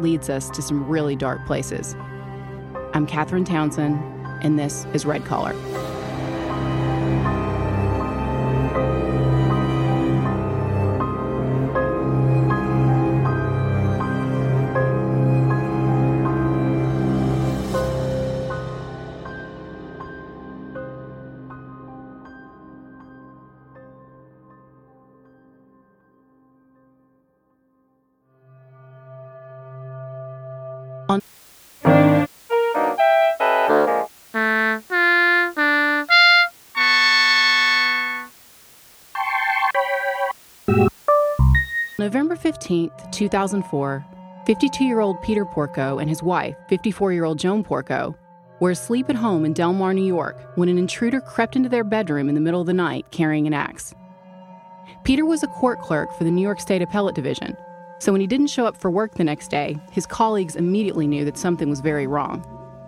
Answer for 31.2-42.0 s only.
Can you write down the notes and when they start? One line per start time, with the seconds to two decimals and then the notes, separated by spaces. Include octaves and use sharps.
31.85 G#1 D#3 D4
32.51 A#4
32.75 B2 F#3 A#3 D4 D#4
32.98 E5 G5
33.40 C#4 G4 A4 B4 D#5 E5
33.69 D2
33.87 D3 F3 G#3 A#3
34.35 A3
34.92 F4
35.57 D4
36.10 F5
36.78 B3 A5 C#6
39.15 G5 A5 C6 C#6
39.75 C#5 G5 B5
40.68 G2 A#2 G#3 F#4 G4 E6
41.08 D5
41.39 C2
41.55 A#6